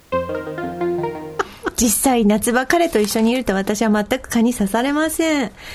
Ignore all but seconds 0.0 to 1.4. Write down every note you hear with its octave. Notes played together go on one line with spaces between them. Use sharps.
F2 C5
D#3
A#4
D#3
F4
F2
F2 F4
D#3
A#4
D#3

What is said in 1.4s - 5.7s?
実際、夏場彼と一緒にいると私は全く蚊に刺されません。